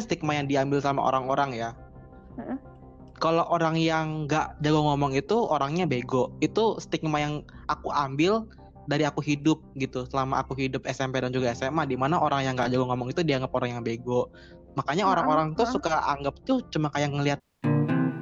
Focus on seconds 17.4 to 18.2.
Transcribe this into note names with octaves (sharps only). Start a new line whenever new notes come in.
A#2 D3
C3 E3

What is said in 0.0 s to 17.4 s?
stigma yang diambil sama orang-orang ya hmm? kalau orang yang nggak jago ngomong itu orangnya bego itu stigma yang aku ambil dari aku hidup gitu selama aku hidup SMP dan juga SMA di mana orang yang nggak jago ngomong itu dianggap orang yang bego makanya orang-orang tuh suka anggap tuh cuma kayak ngelihat